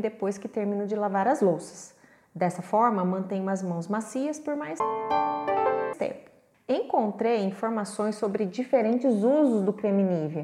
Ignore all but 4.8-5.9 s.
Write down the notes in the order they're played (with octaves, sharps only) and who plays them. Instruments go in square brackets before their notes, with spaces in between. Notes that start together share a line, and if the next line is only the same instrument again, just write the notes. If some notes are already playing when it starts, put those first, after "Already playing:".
Already playing: [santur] A3 [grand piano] D5 C6
[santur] D4 [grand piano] G5
[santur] G4 [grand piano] D5
[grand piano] A4
C5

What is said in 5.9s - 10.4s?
tempo. Encontrei informações sobre diferentes usos do creme Nivea.